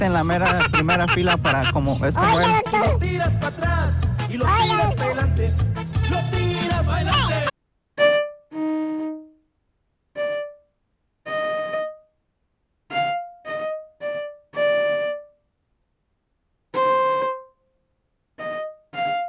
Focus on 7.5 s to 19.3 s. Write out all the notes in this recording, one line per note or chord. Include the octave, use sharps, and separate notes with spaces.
D5
D#4
D5
D#5
F5
D#5
D5
D5
C5
D#5
F5